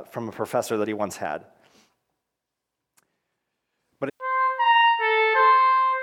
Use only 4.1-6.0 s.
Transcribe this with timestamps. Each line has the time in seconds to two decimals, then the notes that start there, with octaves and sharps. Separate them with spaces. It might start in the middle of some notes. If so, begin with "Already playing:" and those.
4.22 C5
4.59 A#5
5.01 A4
5.35 C5